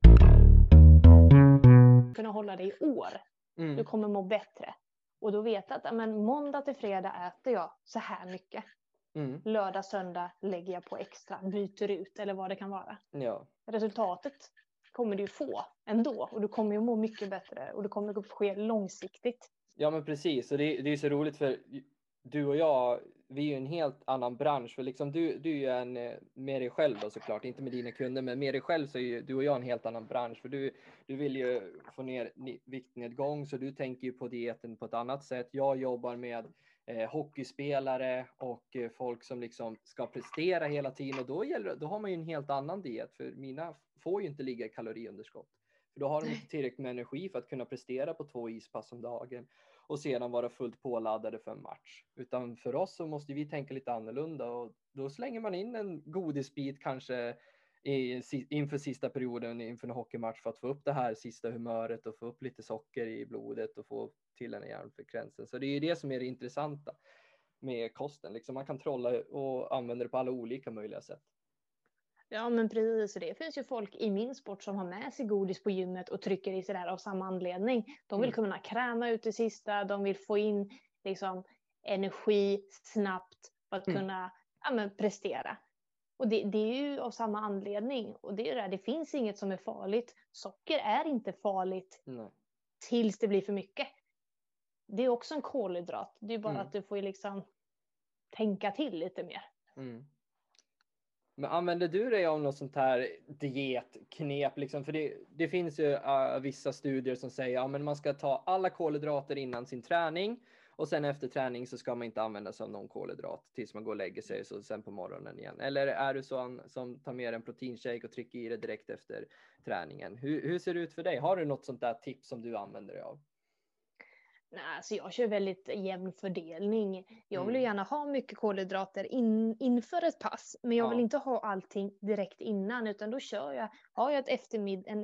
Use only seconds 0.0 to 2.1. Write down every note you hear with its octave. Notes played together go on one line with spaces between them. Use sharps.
A1
D1
D#2
E2
C#3
B2